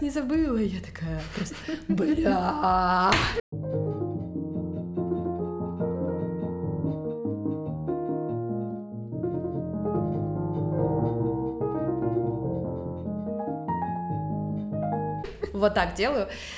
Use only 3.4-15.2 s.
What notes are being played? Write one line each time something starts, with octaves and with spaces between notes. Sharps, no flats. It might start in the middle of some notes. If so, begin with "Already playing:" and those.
G#1
C5
G#1 A#4
G#4
G#1
F4
F2 D#4
D#3
F2
F2
F2 F4
F4
F2
F4
F3 G#4
F2
F2 A#4
C5
D#3
A#4
F2
F2
G#1
D#3
A#3
G#2
D#3
D#2
D#3 F4
D#3
A#2
G#3
G#3
A#2
F1 D#4
F4
F1 D#4
F4
F1 D#4
G#3
G#4
G#1 F4
G#1
F3
G#1
C5
C2 A#4
A#2
C2
A#3
C2 G#4
D#4
C2
F4
A#2 F4
F4
C2
F1 C5
F2
F1
G#3
A#3 D#5
G#5
D#3 F5
F2 A#5
G#5
F2
G#5
G#1
G#3
G#3
G#1 D#5
F5
A#3 G#5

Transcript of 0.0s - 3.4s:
не забыла. И я такая просто, бля,